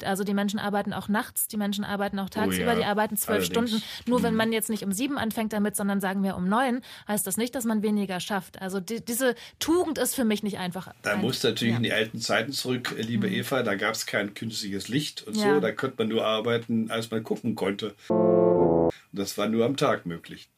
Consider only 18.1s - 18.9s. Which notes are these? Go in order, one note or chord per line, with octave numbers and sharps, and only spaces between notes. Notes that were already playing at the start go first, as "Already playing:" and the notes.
Already playing: A2 F3 A3
E2 C#3 E3 F4 A4